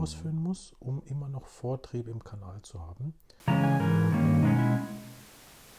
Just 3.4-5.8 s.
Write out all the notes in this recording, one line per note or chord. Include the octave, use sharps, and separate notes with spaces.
C#3 E3 G#3 C#4 A#5
G#5
G#2 E3 A#4
G2 D#3 A#3 C#4
B2 G#3 C#4 D#4
E4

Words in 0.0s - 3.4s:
ausführen muss, um immer noch Vortrieb im Kanal zu haben.